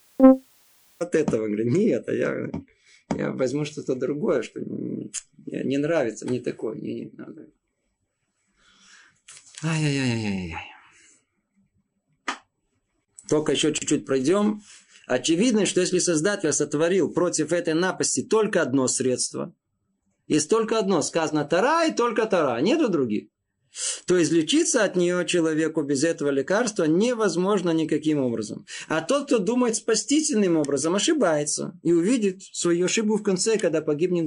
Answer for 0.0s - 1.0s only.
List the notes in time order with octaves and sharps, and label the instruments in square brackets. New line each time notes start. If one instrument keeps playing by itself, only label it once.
[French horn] C4